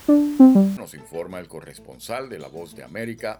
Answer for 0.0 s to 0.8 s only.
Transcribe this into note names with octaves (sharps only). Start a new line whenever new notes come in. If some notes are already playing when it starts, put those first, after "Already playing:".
D4
C4
G3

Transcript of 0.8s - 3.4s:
nos informa el corresponsal de La Voz de América,